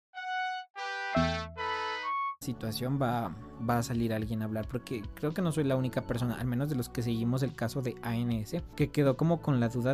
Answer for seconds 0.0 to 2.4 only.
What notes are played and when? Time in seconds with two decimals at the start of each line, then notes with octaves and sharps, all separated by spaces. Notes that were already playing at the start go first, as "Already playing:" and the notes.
0.15 F#5
0.77 G4 B4 G5
1.13 E2 A3 E5 C7
1.58 D#4 A4 B4 B5
2.05 C#6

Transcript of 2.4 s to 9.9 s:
situación va, va, a salir alguien a hablar, porque creo que no soy la única persona, al menos de los que seguimos el caso de ANS, que quedó como con la duda